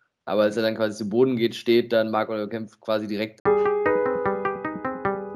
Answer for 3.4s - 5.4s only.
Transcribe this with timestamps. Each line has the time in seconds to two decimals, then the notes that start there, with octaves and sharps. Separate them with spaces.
3.45 G3 G#4
3.66 G4
3.86 D#4 B4
4.06 C4
4.26 G3
4.45 G4
4.65 D#4
4.85 C4
5.05 G3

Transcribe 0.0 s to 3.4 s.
Aber als er dann quasi zu Boden geht, steht dann Marc Oliver Kempf quasi direkt